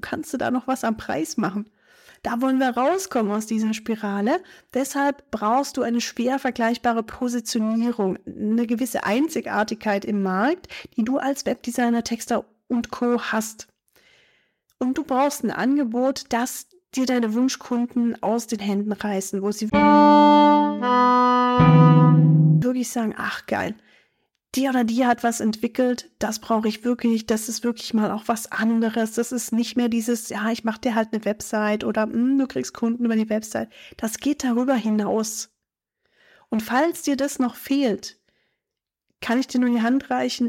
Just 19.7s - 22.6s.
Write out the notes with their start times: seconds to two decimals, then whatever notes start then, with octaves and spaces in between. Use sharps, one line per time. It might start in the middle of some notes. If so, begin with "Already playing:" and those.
19.74 G#3 D4
20.81 B3
21.59 D#3 F3 C4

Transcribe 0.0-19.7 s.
Kannst du da noch was am Preis machen? Da wollen wir rauskommen aus dieser Spirale. Deshalb brauchst du eine schwer vergleichbare Positionierung, eine gewisse Einzigartigkeit im Markt, die du als Webdesigner, Texter und Co. hast. Und du brauchst ein Angebot, das dir deine Wunschkunden aus den Händen reißen, wo sie